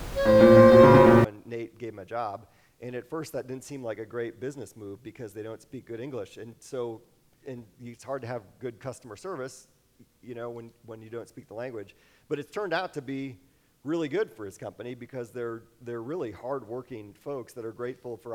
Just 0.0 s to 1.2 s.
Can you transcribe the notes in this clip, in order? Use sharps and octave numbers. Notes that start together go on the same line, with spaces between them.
C#5
A2 C5
A#2
A#2
B2
C#3
C#3
A#2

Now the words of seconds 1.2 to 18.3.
and Nate gave him a job. And at first, that didn't seem like a great business move because they don't speak good English. And so, and it's hard to have good customer service, you know, when, when you don't speak the language. But it's turned out to be really good for his company because they're, they're really hardworking folks that are grateful for